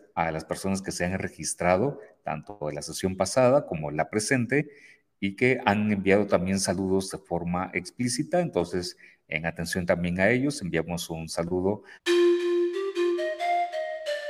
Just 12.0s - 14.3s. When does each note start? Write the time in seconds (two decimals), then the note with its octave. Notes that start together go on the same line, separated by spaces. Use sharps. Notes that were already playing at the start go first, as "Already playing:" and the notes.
12.07 F4
12.40 F4
12.74 G4
12.95 F4
13.18 D#5
13.39 F5
13.73 D#5
14.06 D5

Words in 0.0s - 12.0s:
a las personas que se han registrado, tanto de la sesión pasada como la presente, y que han enviado también saludos de forma explícita. Entonces, en atención también a ellos, enviamos un saludo